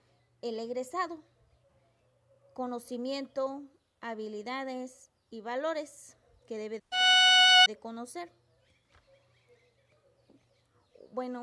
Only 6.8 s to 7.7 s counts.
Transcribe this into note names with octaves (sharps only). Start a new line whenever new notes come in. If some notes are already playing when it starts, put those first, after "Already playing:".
F#5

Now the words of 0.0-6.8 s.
el egresado. Conocimiento, habilidades y valores que debe